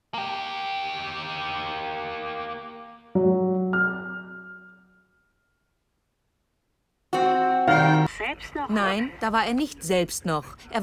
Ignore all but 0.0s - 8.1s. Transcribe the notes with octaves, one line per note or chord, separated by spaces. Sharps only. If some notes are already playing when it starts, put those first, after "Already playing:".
A#3 G4
F#3
F6
C4 F#4
D#3 G3 F5 G5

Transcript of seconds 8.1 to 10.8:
selbst noch... Nein, da war er nicht selbst noch. Er